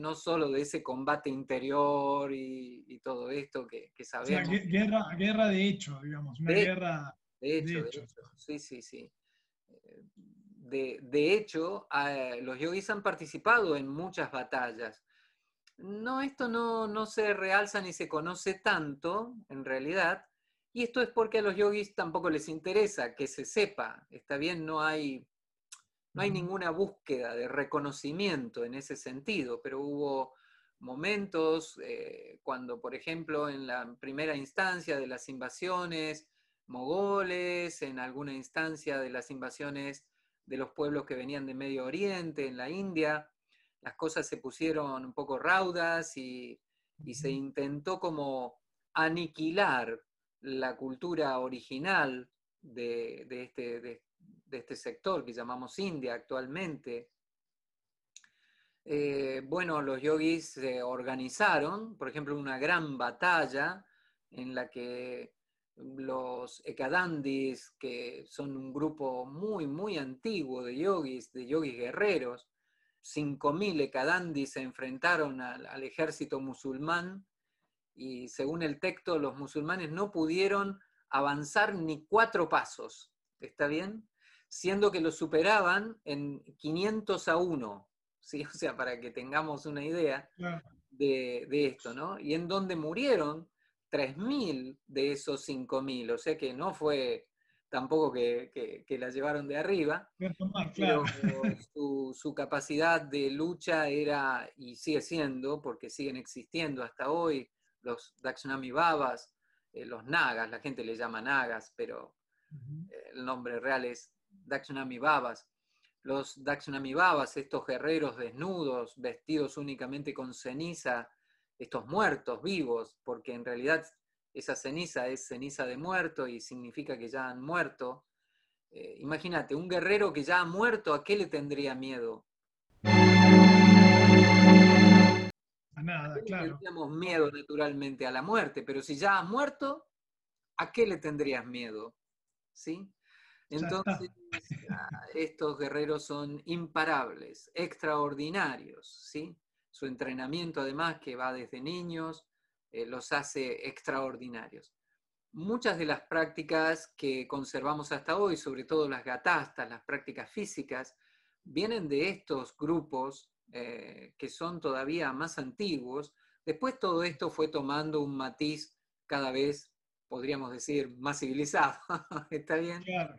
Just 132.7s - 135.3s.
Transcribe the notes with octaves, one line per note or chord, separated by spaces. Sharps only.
G#2 F#3 A5 C7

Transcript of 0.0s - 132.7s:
no solo de ese combate interior y, todo esto que, sabemos. O sea, guerra, guerra de hecho, digamos, una guerra de hecho, de hecho. Sí, sí, sí. De, de hecho, los yogis han participado en muchas batallas. No, esto no, se realza ni se conoce tanto, en realidad, y esto es porque a los yogis tampoco les interesa que se sepa. Está bien, no hay, no hay ninguna búsqueda de reconocimiento en ese sentido, pero hubo momentos eh, cuando, por ejemplo, en la primera instancia de las invasiones mogoles, en alguna instancia de las invasiones de los pueblos que venían de Medio Oriente, en la India, las cosas se pusieron un poco raudas y, se intentó como aniquilar la cultura original de, este, de, este, sector que llamamos India actualmente. Eh, bueno, los yogis se organizaron, por ejemplo, una gran batalla en la que los Ekadandis, que son un grupo muy, muy antiguo de yogis, de yogis guerreros, 5.000 Ekadandis se enfrentaron al, ejército musulmán y según el texto los musulmanes no pudieron avanzar ni cuatro pasos, ¿está bien? Siendo que los superaban en 500 a 1, ¿sí? O sea, para que tengamos una idea de, de esto, ¿no? Y en donde murieron 3.000 de esos 5.000, o sea que no fue tampoco que, la llevaron de arriba, pero su, capacidad de lucha era y sigue siendo, porque siguen existiendo hasta hoy, los Dakshinami Babas, eh, los Nagas, la gente le llama Nagas, pero eh, el nombre real es Dakshinami Babas. Los Dakshinami Babas, estos guerreros desnudos, vestidos únicamente con ceniza, estos muertos vivos, porque en realidad esa ceniza es ceniza de muerto y significa que ya han muerto. Eh, imagínate, un guerrero que ya ha muerto, ¿a qué le tendría miedo?